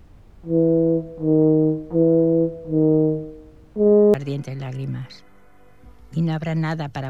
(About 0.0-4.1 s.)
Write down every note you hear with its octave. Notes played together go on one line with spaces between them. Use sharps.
E3
D#3
E3
D#3
G#3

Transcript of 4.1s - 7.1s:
ardientes lágrimas y no habrá nada para